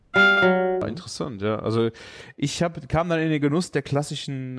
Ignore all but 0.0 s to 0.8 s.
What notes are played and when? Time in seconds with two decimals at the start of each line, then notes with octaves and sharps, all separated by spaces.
0.15 G3 F5
0.42 F#3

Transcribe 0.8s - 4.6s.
Mhm. interessant, ja. Also ich hab, kam dann in den Genuss der klassischen